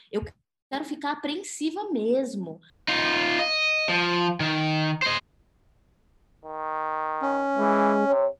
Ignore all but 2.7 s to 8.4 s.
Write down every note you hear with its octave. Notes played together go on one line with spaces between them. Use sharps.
D#4 F4
D#5
F3
D#3
C5 D#5
D#3
C#4
E3 G#3
C3 C#5